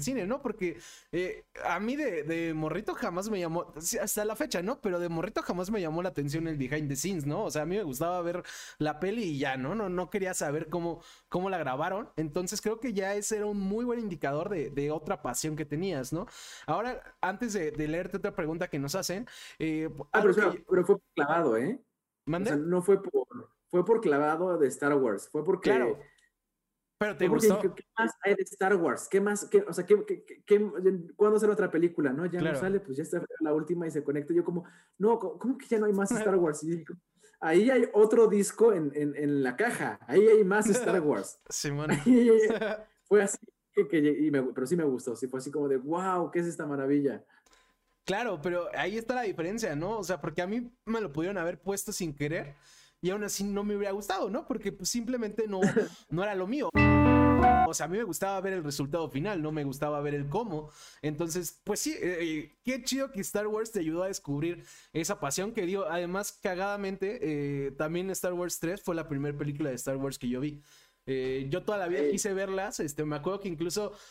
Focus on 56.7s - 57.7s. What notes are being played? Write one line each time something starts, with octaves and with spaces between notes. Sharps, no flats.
E2 B2 G#3 D4 B6 E7
B3
D2 F4 F#5